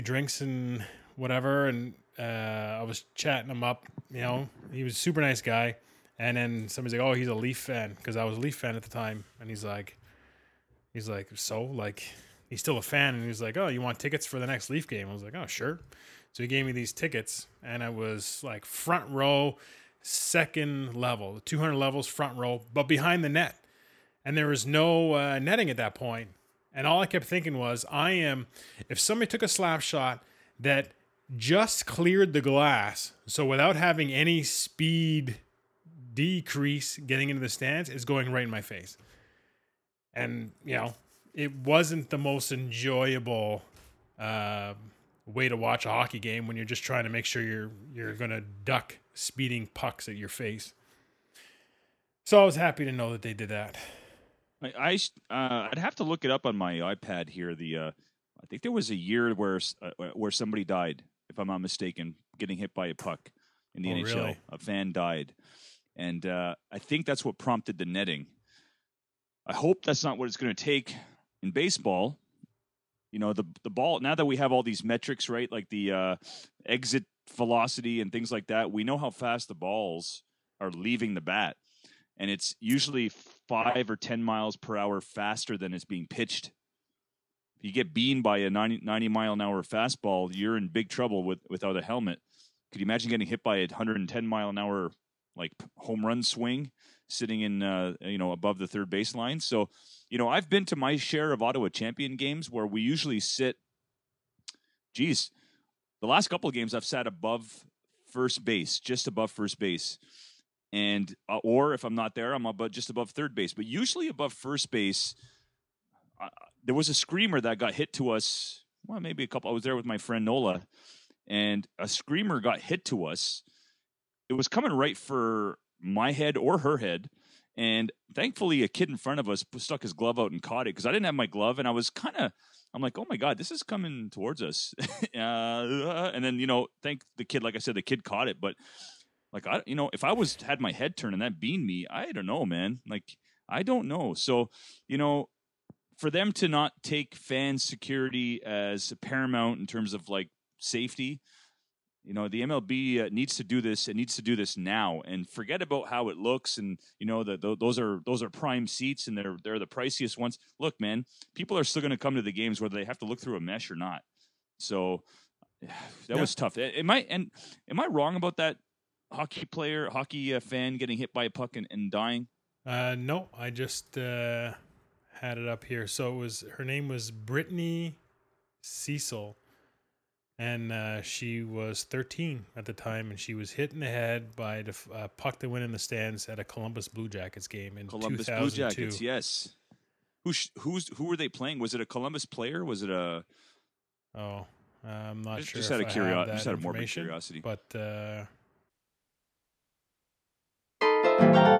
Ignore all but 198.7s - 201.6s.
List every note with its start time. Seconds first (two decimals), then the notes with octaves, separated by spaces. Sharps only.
200.81 D#4 A4 A#4 D#5 B5 C6
201.03 F4 C5 E5
201.18 G2 A#2 E3 G3
201.33 C#5 F5 G5 A#5
201.45 A4 F#5